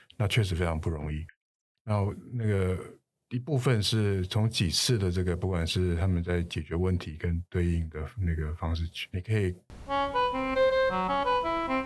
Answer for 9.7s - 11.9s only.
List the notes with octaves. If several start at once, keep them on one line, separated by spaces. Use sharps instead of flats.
C#4
B4
C4
C5
C5
F#3
C#4
B4
E4
C4